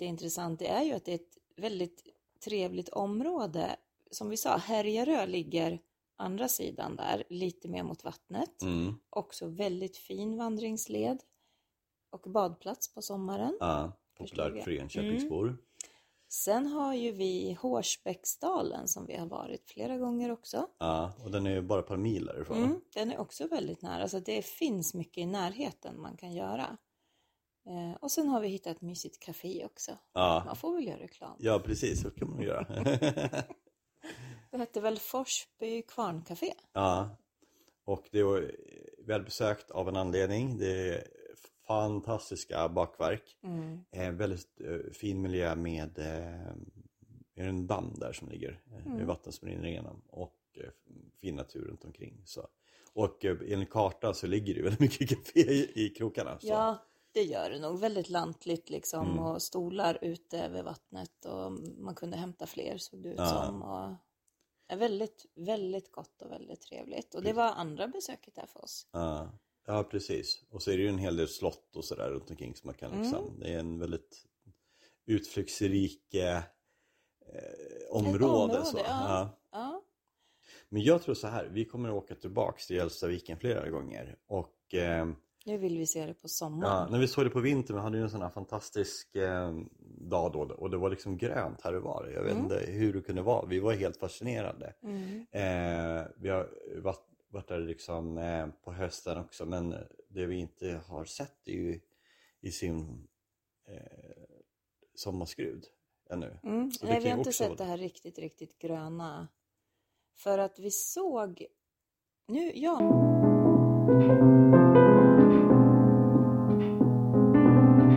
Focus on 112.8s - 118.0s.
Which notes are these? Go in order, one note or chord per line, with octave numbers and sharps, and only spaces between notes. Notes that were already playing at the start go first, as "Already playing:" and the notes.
Already playing: G#3 E4
B2
D4
G#3 D4
E4
B2
C3 B4
C5
C3
F3 C5
B4
G#3
C4
G#3 D4
D4
B2 C4
D4
G#3
B2
G#3
B2
G#3 C4
D4
B2
C4
C3 D4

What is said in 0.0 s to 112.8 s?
intressant det är ju att det är ett väldigt trevligt område. Som vi sa, Härjarö ligger andra sidan där, lite mer mot vattnet. Mm. Också väldigt fin vandringsled och badplats på sommaren. Ja, populärt för Enköpingsbor. Sen har ju vi Hårsbäcksdalen som vi har varit flera gånger också. Ja, och den är ju bara ett par mil därifrån. Mm, den är också väldigt nära, så det finns mycket i närheten man kan göra. Eh, och sen har vi hittat ett mysigt café också. Ja. Man får väl göra reklam. ja, precis. Så kan man göra. Det hette väl Forsby kvarncafé? Ja, och det är välbesökt av en anledning. Det är fantastiska bakverk. Mm. Eh, väldigt eh, fin miljö med eh, en damm där som ligger. Eh, Mm. vatten som rinner igenom. Och eh, fin natur runt omkring. Så. Och eh, enligt kartan så ligger det väldigt mycket café i, i krokarna. Så. Ja, det gör det nog. Väldigt lantligt liksom Mm. och stolar ute vid vattnet och man kunde hämta fler såg det ut Ja. som. Och... är Väldigt, väldigt gott och väldigt trevligt. Och det var andra besöket där för oss. Ja, ja, precis. Och så är det ju en hel del slott och sådär runt omkring som man kan liksom, Mm. det är en väldigt utflyktsrik eh, område. område, så. ja. Ja. Ja, Men jag tror så här, vi kommer att åka tillbaks till Hjälstaviken flera gånger. Och eh, nu vill vi se det på ja, sommaren. när vi såg det på vintern, vi hade ju en sån här fantastisk eh, dag då och det var liksom grönt här och var. Jag vet Mm. inte hur det kunde vara, vi var helt fascinerade. Mm. Eh, vi har varit, varit där liksom eh, på hösten också men det vi inte har sett är ju i sin eh, sommarskrud ännu. Mm. Nej, vi har inte sett det här riktigt, riktigt gröna. För att vi såg, nu, ja